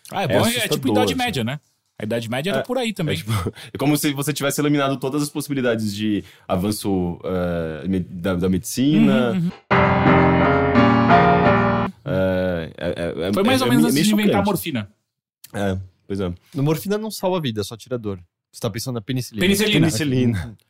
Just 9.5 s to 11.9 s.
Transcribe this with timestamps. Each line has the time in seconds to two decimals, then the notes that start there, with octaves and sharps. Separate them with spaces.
9.71 G1 F2 C3 G3
10.05 F1 F2 C3 D#3
10.40 F1 F2 C#3
10.75 A#2 G3 C#4
11.09 F1 D#2 C#3 F3 A#3
11.44 A#1 A#2 G3